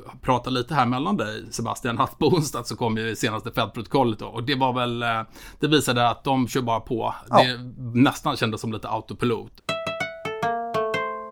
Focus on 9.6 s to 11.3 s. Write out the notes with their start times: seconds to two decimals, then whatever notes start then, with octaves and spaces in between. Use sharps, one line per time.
9.69 E5
9.87 E5
10.00 F#5
10.25 A4
10.42 A#3
10.74 A3
10.94 C5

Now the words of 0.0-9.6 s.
prata lite här mellan dig Sebastian, att på onsdag så kom ju senaste Fed-protokollet då. Och det var väl, eh, det visade att de kör bara på. Ja. Det nästan kändes som lite autopilot.